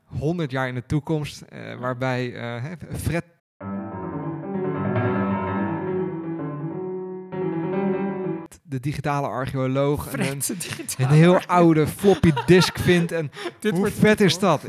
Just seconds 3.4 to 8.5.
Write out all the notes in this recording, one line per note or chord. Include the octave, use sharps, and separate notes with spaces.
G2
A2
F#2
E2
D3
E3
G3
F#3
D3
G2
B2
B2
G2
G2
F#2
G2
A2
E3
F#3
F#3
E3
E3
E3
D3
E3
F#3
F#3
E3
E3
F#3
G3
F#3
G3
F#3
E3